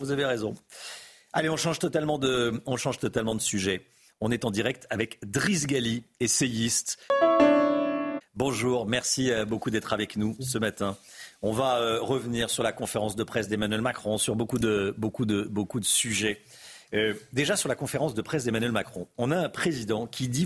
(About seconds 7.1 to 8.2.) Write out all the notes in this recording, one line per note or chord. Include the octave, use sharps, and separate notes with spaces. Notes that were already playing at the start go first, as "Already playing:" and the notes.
Already playing: C#5
E4
D4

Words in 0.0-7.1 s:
Vous avez raison. Allez, on change totalement de, on change totalement de sujet. On est en direct avec Driss Gali, essayiste.